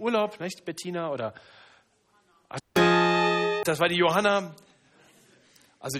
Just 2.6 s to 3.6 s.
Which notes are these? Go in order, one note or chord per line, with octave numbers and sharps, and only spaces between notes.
F3 G#4 D#5 A5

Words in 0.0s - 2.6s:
Urlaub, nicht, Bettina? Oder ach,